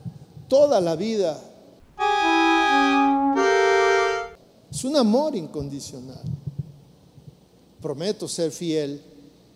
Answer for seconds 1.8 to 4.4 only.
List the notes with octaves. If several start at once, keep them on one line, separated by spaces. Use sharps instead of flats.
G4 G#4 G#5 D#6
E4
C#4
G4 A4 A#4 F5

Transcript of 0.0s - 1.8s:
toda la vida,